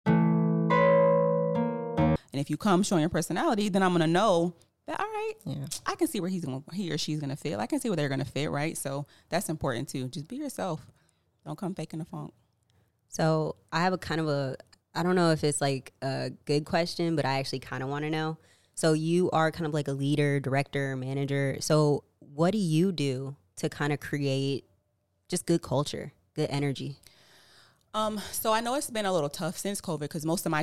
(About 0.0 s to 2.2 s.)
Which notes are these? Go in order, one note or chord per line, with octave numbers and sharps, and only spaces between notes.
E3 A3
B4 C#5 B5 C6
A#3
D#2 A#3